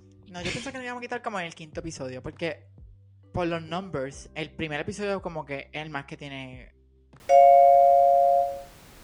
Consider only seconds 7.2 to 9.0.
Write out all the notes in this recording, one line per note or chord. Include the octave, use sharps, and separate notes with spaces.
C#5 F5